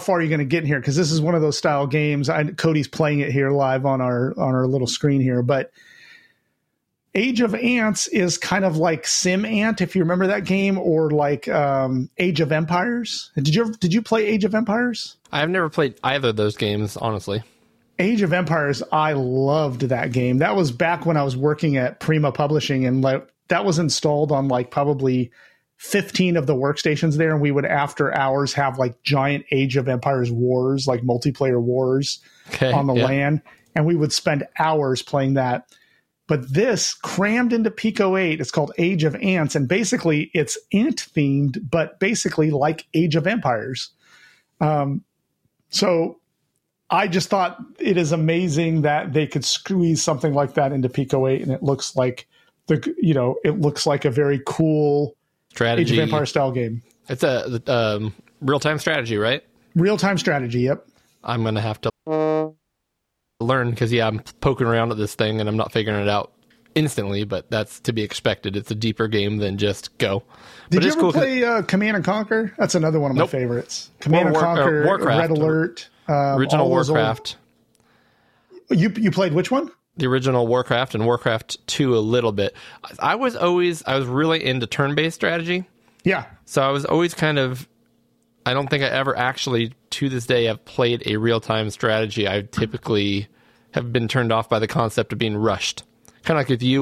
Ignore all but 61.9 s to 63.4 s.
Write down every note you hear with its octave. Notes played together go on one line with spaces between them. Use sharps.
D#3